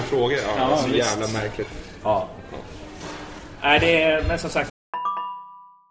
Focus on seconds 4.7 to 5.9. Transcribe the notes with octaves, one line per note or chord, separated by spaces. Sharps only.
B5
D6
B5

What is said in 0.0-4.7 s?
frågor. Ja, Ja, så visst. jävla märkligt. Ja. Nej, det är, men som sagt